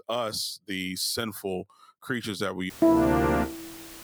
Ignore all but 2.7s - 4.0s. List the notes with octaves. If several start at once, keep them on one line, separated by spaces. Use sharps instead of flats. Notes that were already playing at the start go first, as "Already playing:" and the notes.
D2 C3 F3 A#3 D4 E4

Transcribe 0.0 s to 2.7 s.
us, the sinful creatures that we